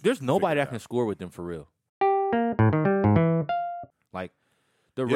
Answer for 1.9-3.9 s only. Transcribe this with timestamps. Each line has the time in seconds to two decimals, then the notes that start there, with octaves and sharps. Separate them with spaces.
2.01 G4
2.33 A#3
2.59 A2
2.73 D#3
2.85 G3
3.04 G#2
3.16 E3
3.49 F5